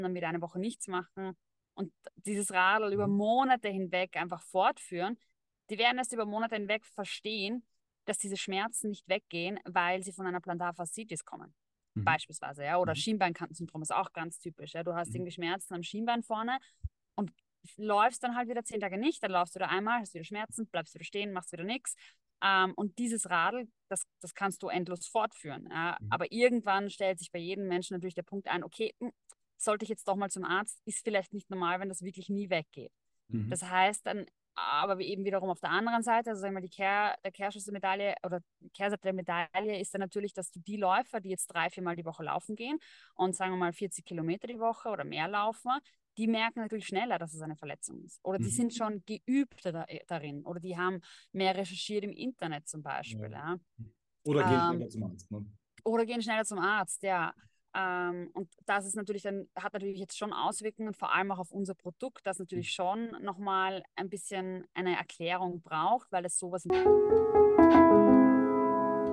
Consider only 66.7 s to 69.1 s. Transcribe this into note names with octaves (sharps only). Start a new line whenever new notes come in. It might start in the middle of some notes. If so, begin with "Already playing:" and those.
Already playing: F#4
G#4
A4
G#4
E4
E4
G#3
C4